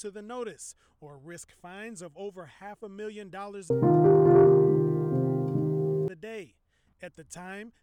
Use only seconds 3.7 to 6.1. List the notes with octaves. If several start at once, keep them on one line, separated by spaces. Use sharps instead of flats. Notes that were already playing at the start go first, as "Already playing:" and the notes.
Already playing: C3 A#4
D#3 F4
G4
C3 F4
G4
F4
D#3
C3
D#3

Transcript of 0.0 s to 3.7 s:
to the notice or risk fines of over half a million dollars